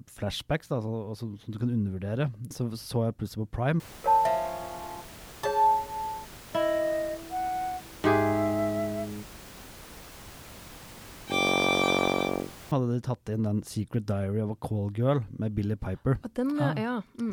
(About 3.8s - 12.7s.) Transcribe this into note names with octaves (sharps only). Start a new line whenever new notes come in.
A#4 C#5 A5
F3 C#4 E5
G#4 C#5 A5
E4 D#5
F#5
G#2 G4 G#4 E5
F#1 G5 D6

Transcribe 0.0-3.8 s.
flashbacks da, så, og så- som du kan undervurdere, så så jeg plutselig på Prime